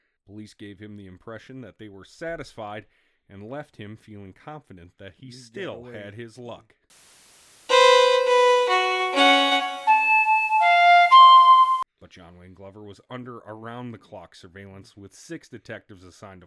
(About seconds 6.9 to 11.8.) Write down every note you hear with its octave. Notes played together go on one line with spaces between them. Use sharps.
B4 C5
B4
F#4
C#4 F#5
A5
F5
C6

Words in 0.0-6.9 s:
Police gave him the impression that they were satisfied and left him feeling confident that he got still had his luck.